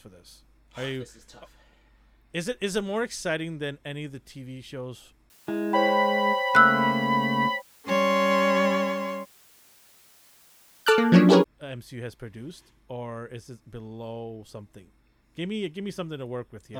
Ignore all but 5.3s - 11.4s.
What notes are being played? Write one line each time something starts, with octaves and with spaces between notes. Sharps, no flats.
G#3 E4
C5 C#5 G5 B5
C#3 A3 A#3 E6 F#6
G3 C#4 C#5 C6
A4 A5 D6 F6 F#6
A#3
F3 F#3 C#4 D4 C#5
E4 G4 G#4 A#4 B4 C#5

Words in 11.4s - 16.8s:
MCU has produced, or is it below something? Give me give me something to work with here.